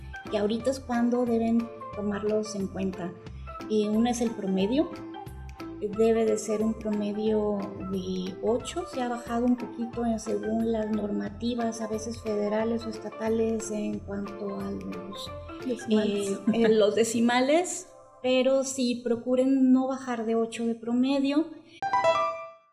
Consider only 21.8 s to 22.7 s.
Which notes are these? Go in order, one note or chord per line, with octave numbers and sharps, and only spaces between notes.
G5
B5
E5
D6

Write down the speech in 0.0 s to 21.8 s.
que ahorita es cuando deben tomarlos en cuenta. Y uno es el promedio, debe de ser un promedio de 8, se ha bajado un poquito según las normativas, a veces federales o estatales en cuanto a los decimales, eh, los decimales pero sí procuren no bajar de 8 de promedio,